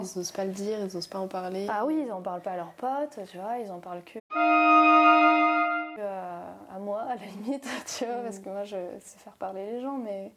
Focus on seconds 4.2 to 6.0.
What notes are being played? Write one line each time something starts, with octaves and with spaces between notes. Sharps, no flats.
D#4 F5 D#6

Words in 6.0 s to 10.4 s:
à, à moi, à la limite, tu vois, Mm. parce que moi je sais faire parler les gens, mais.